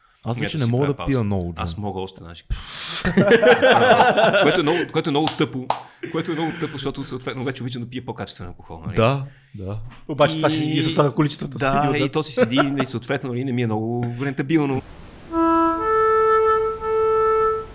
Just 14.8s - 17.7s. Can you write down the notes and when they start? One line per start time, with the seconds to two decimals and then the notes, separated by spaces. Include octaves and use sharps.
15.29 E4
15.75 A4
16.74 A4